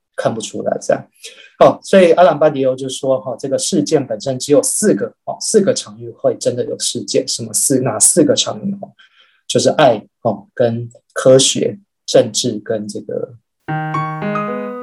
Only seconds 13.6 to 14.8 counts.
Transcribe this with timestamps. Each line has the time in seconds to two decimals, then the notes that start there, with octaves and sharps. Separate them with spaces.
13.68 D#3
13.94 D#3 C#6
14.22 G#3
14.35 D#6
14.48 B3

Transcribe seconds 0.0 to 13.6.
看不出来这样。哦，所以阿兰巴迪欧就说哈，这个事件本身只有四个哦，四个场域会真的有事件，什么四哪四个场域哦？就是爱哦，跟科学、政治跟这个